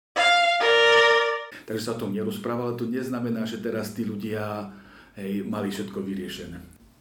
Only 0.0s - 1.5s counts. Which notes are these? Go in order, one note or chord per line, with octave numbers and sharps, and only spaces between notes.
F5
A#4 D5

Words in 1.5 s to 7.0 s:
takže sa o tom nerozprávalo. To neznamená, že teraz tí ľudia, hej, mali všetko vyriešené.